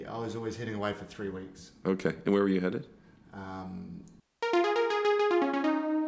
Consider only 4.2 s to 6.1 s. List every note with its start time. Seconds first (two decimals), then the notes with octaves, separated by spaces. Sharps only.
4.42 A#4
4.53 F4
4.64 G#4
4.76 A#4
4.90 G#4
5.05 G#4
5.19 G#4
5.31 F4
5.42 C#4
5.53 C#4
5.64 D#4